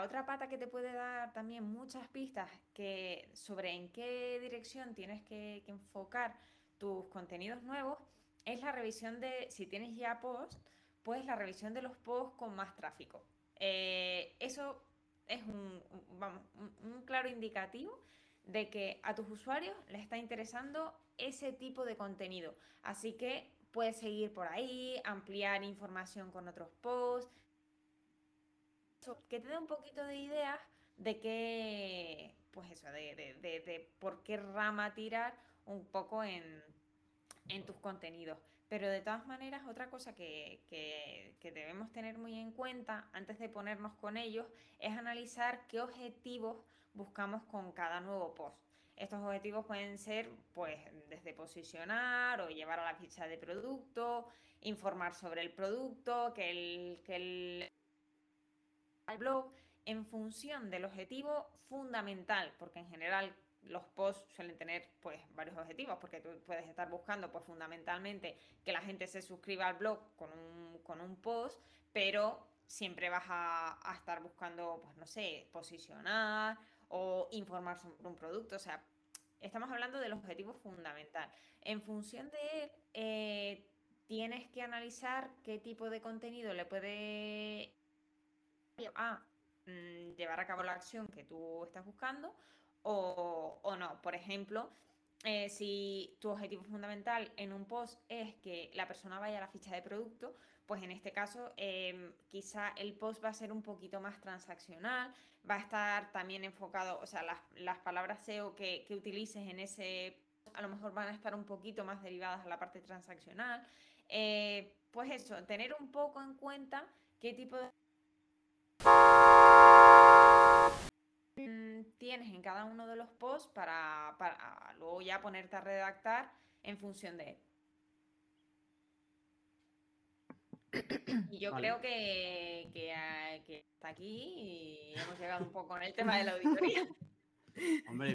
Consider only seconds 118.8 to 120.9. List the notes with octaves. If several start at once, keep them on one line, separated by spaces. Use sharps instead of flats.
F4 G#4 A#4 C#5